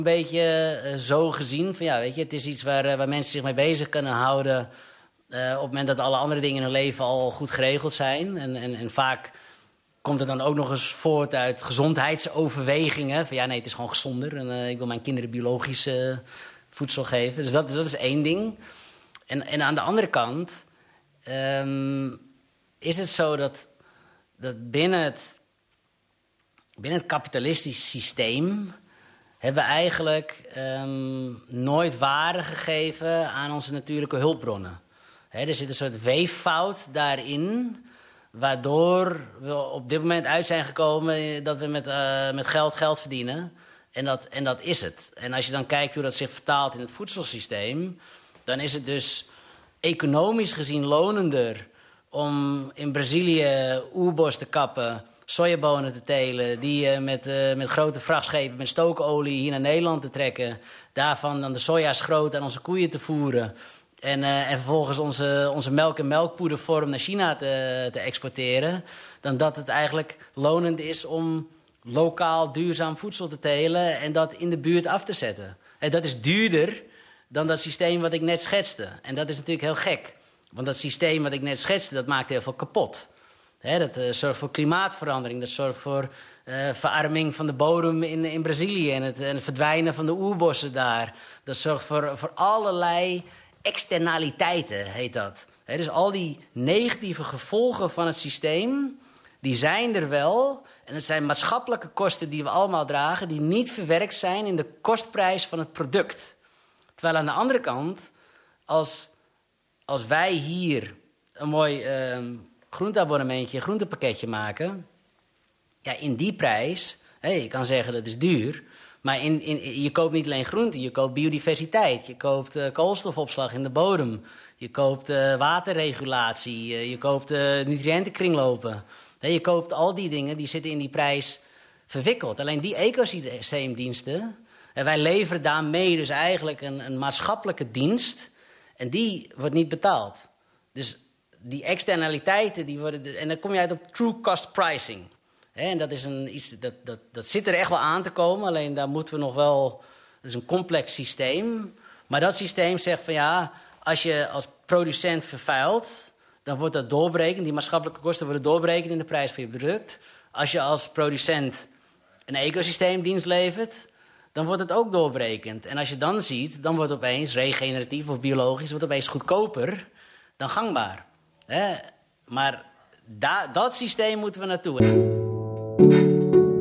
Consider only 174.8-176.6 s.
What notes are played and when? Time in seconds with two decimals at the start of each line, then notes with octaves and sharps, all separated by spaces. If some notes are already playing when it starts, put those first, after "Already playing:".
Already playing: A2 A3 F#4
174.94 F#4
175.78 D3 F#3 A3 F#4
176.33 F#4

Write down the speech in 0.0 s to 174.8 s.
beetje zo gezien. Van, ja, weet je, het is iets waar, waar mensen zich mee bezig kunnen houden... op het moment dat alle andere dingen in hun leven al goed geregeld zijn. En, en, en vaak komt het dan ook nog eens voort uit gezondheidsoverwegingen. Van ja, nee, het is gewoon gezonder en uh, ik wil mijn kinderen biologisch uh, voedsel geven. Dus dat, dat is één ding. En, en aan de andere kant um, is het zo dat, dat binnen, het, binnen het kapitalistisch systeem hebben we eigenlijk um, nooit waarde gegeven aan onze natuurlijke hulpbronnen. Er zit een soort weeffout daarin Waardoor we op dit moment uit zijn gekomen dat we met, uh, met geld geld verdienen. En dat, en dat is het. En als je dan kijkt hoe dat zich vertaalt in het voedselsysteem, dan is het dus economisch gezien lonender om in Brazilië oerbos te kappen, sojabonen te telen, die uh, met, uh, met grote vrachtschepen met stookolie hier naar Nederland te trekken, daarvan dan de soja's aan onze koeien te voeren en, uh, en vervolgens onze, onze melk en melkpoedervorm naar China te, te exporteren. Dan dat het eigenlijk lonend is om lokaal duurzaam voedsel te telen en dat in de buurt af te zetten. En dat is duurder dan dat systeem wat ik net schetste. En dat is natuurlijk heel gek. Want dat systeem wat ik net schetste, dat maakt heel veel kapot. dat uh, zorgt voor klimaatverandering, dat zorgt voor verarming van de bodem in, in Brazilië en het, en het verdwijnen van de oerbossen daar. Dat zorgt voor, voor allerlei externaliteiten, heet dat. dus al die negatieve gevolgen van het systeem, die zijn er wel. En het zijn maatschappelijke kosten die we allemaal dragen, die niet verwerkt zijn in de kostprijs van het product. Terwijl aan de andere kant, als, als wij hier een mooi uh, groenteabonnementje, groentepakketje maken, ja, in die prijs, hey, je kan zeggen dat is duur, maar in, in, je koopt niet alleen groenten, je koopt biodiversiteit. Je koopt uh, koolstofopslag in de bodem. Je koopt uh, waterregulatie. Je koopt nutriëntenkringlopen. je koopt al die dingen, die zitten in die prijs verwikkeld. Alleen die ecosysteemdiensten, en wij leveren daarmee dus eigenlijk een, een maatschappelijke dienst. En die wordt niet betaald. Dus die externaliteiten, die worden... En dan kom je uit op true cost pricing en dat, is een, iets, dat, dat, dat zit er echt wel aan te komen, alleen daar moeten we nog wel. Het is een complex systeem. Maar dat systeem zegt van ja, als je als producent vervuilt, dan wordt dat doorbrekend. Die maatschappelijke kosten worden doorbrekend in de prijs van je product. Als je als producent een ecosysteemdienst levert, dan wordt het ook doorbrekend. En als je dan ziet, dan wordt opeens regeneratief of biologisch wordt opeens goedkoper dan gangbaar. Maar dat systeem moeten we naartoe.